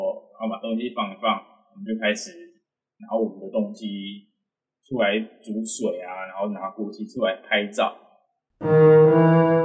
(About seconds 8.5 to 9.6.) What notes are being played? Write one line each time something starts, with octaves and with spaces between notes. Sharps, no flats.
D#3
E3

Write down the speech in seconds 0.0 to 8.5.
然后把东西放一放，我们就开始拿我们的东西出来煮水啊，然后拿国旗出来拍照。